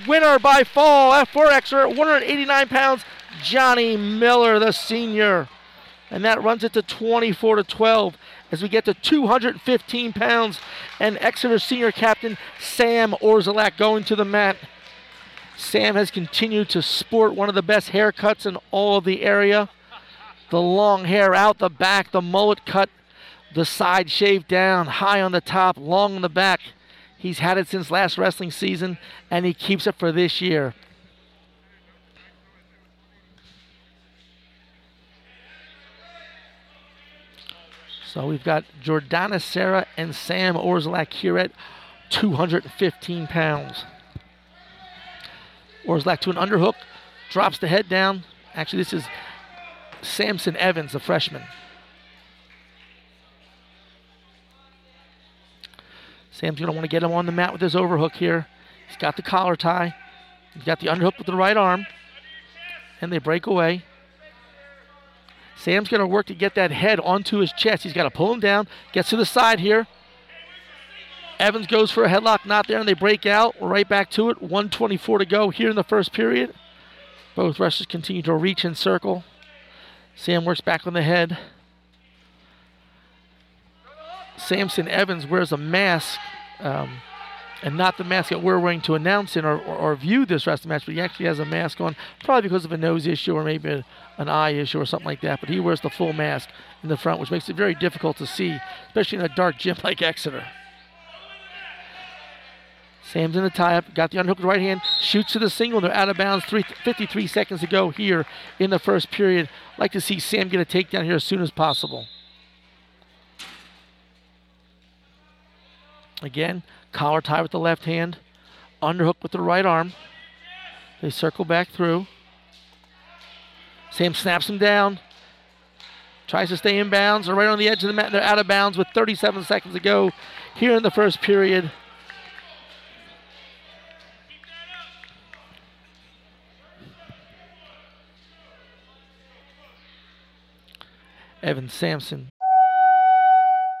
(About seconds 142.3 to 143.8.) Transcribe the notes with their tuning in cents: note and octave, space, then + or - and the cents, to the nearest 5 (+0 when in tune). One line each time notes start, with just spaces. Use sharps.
F#5 +25